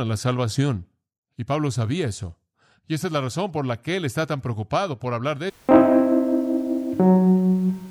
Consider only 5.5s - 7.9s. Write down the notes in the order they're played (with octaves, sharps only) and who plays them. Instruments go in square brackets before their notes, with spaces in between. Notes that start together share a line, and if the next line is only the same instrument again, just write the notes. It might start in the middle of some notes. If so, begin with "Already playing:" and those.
[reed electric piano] C4 D#4 E4
F#3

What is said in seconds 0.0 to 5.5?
la salvación. Y Pablo sabía eso. Y esa es la razón por la que él está tan preocupado por hablar de